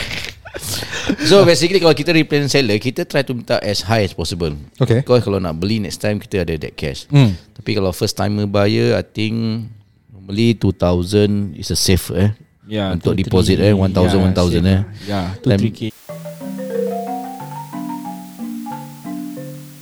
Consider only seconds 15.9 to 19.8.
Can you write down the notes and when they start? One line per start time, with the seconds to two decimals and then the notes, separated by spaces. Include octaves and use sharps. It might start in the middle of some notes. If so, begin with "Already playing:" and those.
16.09 E3 D5
16.25 D5
16.41 G3 C4 C#5
16.58 C5
16.70 A#4
16.74 G3 B4
16.87 E5
16.91 F5
17.07 C4 F#5
17.24 G5
17.40 D3 A5
17.51 A5
17.56 A#5
17.73 F#3 B3 D4 B5
17.89 A#5
18.05 F#3 G#5
18.39 A#3 D4
18.66 G#5
18.71 D3 A5
19.04 F#3 B3 D4
19.37 D3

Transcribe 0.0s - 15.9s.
So basically kalau kita represent seller Kita try to minta as high as possible Okay. Because kalau nak beli next time Kita ada that cash Hmm. Tapi kalau first timer buyer I think Normally 2,000 is a safe eh Yeah, Untuk two, deposit three. eh 1,000 Yeah, 1,000 safe eh. Yeah, two, Then- 3K.